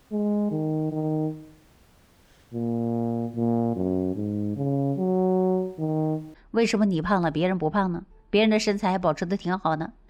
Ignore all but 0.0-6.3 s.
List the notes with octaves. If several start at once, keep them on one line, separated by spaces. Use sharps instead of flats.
G#3
D#3
D#3
A#2
A#2
F#2
G#2
C#3
F#3
D#3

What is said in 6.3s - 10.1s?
为什么你胖了，别人不胖呢？别人的身材还保持的挺好呢？